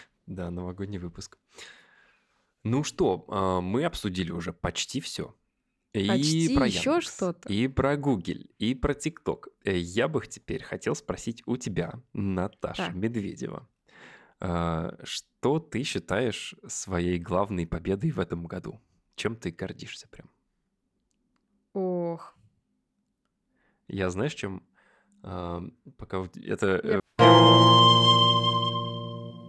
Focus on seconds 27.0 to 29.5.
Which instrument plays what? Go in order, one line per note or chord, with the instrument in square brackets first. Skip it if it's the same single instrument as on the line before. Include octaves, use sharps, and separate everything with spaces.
[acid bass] A#2 [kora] E3 F3 A#3 [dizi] C6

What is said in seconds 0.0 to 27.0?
да, новогодний выпуск. Ну что, а, мы обсудили уже почти все. Почти и про еще что-то. И про Google, и про TikTok. Э, я бы теперь хотел спросить у тебя, Наташа так. Медведева, а, что ты считаешь своей главной победой в этом году? Чем ты гордишься прям? Ох. Я знаешь, чем Пока это я